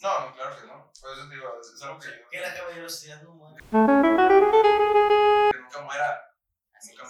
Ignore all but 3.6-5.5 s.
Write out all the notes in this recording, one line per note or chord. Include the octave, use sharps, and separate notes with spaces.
A3
C#4
E4
F#4
G4
G#4
A4
G#4
G#4
G#4
G#4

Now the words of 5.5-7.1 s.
Que nunca muera, Así nunca es.